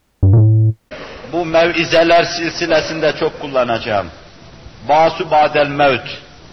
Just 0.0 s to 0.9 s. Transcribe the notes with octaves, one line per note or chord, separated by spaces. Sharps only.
G2
A#2
A2